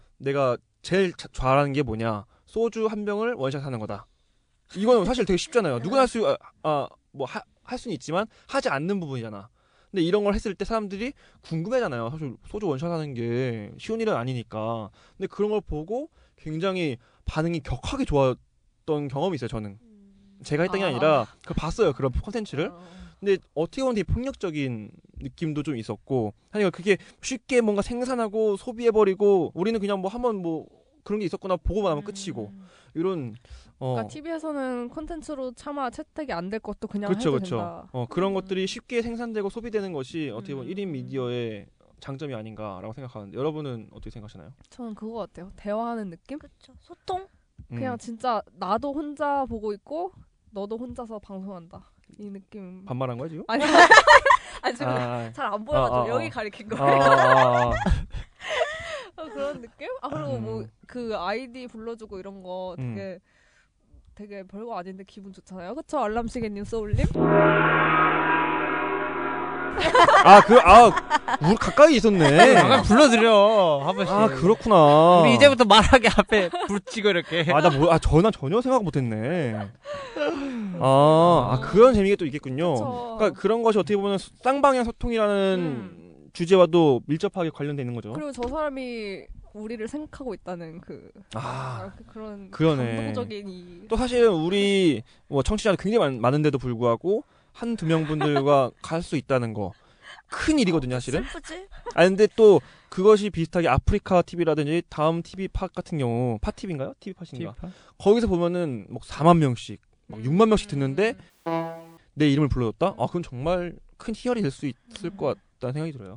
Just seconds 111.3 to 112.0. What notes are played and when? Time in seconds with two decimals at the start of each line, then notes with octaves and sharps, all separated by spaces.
111.46 E3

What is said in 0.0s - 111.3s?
내가 제일 자- 잘하는 게 뭐냐? 소주 한 병을 원샷 하는 거다. 이거는 사실 되게 쉽잖아요. 누구나 할 수, 아, 뭐, 하, 할 수는 있지만, 하지 않는 부분이잖아. 근데 이런 걸 했을 때 사람들이 궁금해잖아요. 사실 소주 원샷 하는 게 쉬운 일은 아니니까. 근데 그런 걸 보고 굉장히 반응이 격하게 좋았던 경험이 있어요, 저는. 제가 했던 게 아. 아니라, 그 봤어요, 그런 콘텐츠를. 어. 근데 어떻게 보면 되게 폭력적인 느낌도 좀 있었고 하니까 그게 쉽게 뭔가 생산하고 소비해버리고 우리는 그냥 뭐 한번 뭐 그런 게 있었구나 보고만 하면 끝이고 음. 이런 어 그러니까 TV에서는 콘텐츠로 차마 채택이 안 될 것도 그냥 그쵸 해도 그쵸 된다. 어 그런 음. 것들이 쉽게 생산되고 소비되는 것이 어떻게 보면 음. 1인 미디어의 장점이 아닌가라고 생각하는데 여러분은 어떻게 생각하시나요? 저는 그거 같아요. 대화하는 느낌? 그쵸. 소통? 음. 그냥 진짜 나도 혼자 보고 있고 너도 혼자서 방송한다. 이 느낌. 반말한 거야 지금? 아니, 아니 지금 아, 잘안 보여가지고 아, 아, 아. 여기 가리킨 아, 거예요. 아, 아. 어, 그런 느낌? 아 그리고 뭐 음. 그 아이디 불러주고 이런 거 음. 되게 되게 별거 아닌데 기분 좋잖아요. 그쵸? 알람 시계님 소울님? 아, 그, 아, 우리 가까이 있었네. 잠깐 불러드려 한 번씩. 아, 그렇구나. 우리 이제부터 말하게 앞에 붙이고 이렇게. 아, 나 뭐, 아, 전화 전혀 생각 못 했네. 아, 아, 그런 재미가 또 있겠군요. 그쵸. 그러니까 그런 것이 어떻게 보면 쌍방향 소통이라는 음. 주제와도 밀접하게 관련돼 있는 거죠. 그리고 저 사람이 우리를 생각하고 있다는 그 아, 그- 그런 그러네. 감동적인 이 또 사실은 우리 뭐 청취자도 굉장히 많, 많은데도 불구하고 한두 명 분들과 갈 수 있다는 거. 큰 일이거든요, 사실은. 슬프지? 아, 근데 또 그것이 비슷하게 아프리카 TV라든지 다음 TV 팟 같은 경우, 팟 TV인가요? TV 팟인가? 거기서 보면은 뭐 4만 명씩, 막 6만 명씩 듣는데